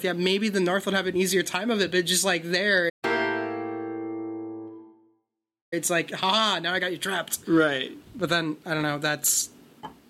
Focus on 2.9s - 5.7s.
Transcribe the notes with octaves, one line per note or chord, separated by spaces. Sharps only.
A2 A#3 E4 G4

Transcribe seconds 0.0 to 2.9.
Yeah, maybe the north would have an easier time of it, but just like there,